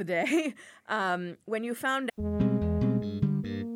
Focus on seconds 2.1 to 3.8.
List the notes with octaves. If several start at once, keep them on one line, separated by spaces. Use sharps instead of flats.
E2 G#3
B2 G3 C4
E2
B2 G3 C4
G2
D3 G3
G2 A#3